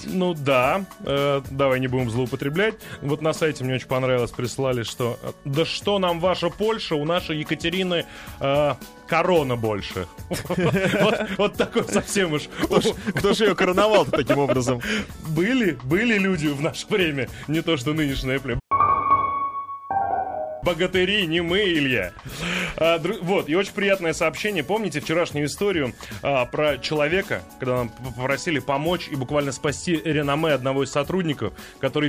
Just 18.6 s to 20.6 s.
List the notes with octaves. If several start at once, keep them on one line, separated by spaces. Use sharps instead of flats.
C#6
D6
C#6
C#6
G5
F5
F#5
D#5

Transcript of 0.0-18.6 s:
Ну да, э, давай не будем злоупотреблять. Вот на сайте мне очень понравилось, прислали, что э, да что нам ваша Польша, у нашей Екатерины э, корона больше. Вот такой совсем уж. Кто же ее короновал таким образом? Были, были люди в наше время, не то что нынешнее племя.